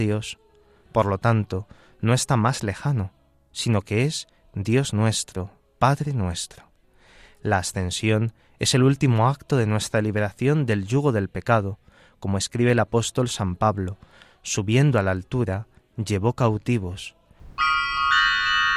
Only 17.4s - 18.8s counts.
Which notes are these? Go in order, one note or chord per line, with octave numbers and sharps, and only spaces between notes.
C#6 D#6 F6 B6 D7
C#6
F#6 G6 A6 A#6 F7 F#7
E7 F#7